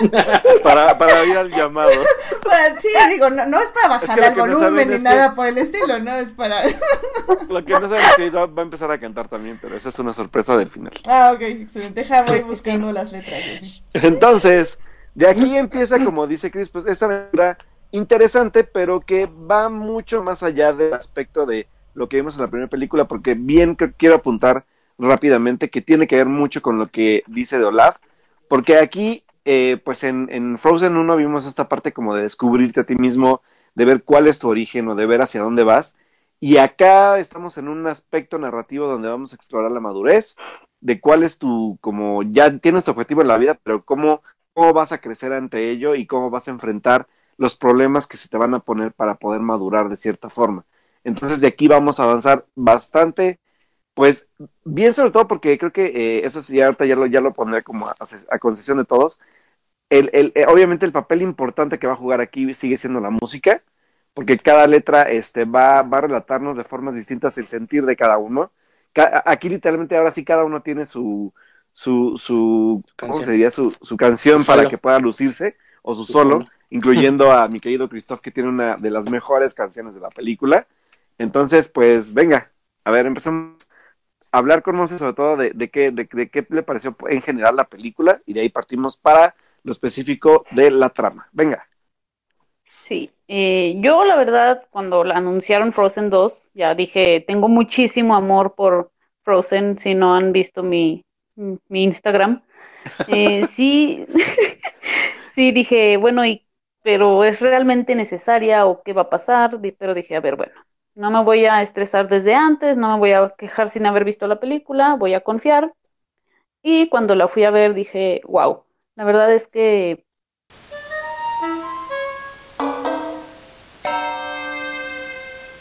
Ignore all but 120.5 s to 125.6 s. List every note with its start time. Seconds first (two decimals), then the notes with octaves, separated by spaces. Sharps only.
120.71 D5
120.90 D#5
121.03 A#5
121.16 A#5
121.41 E4
121.62 C6
121.89 C#5
122.60 C#4 B4 D5
122.85 D#4 C5 E5
123.85 D4 C5 D5 F#5 A#5 E6